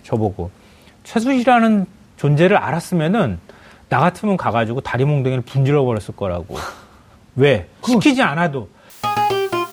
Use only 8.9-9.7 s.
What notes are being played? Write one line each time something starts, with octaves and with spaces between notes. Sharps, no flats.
G#4
G#4
G4
F4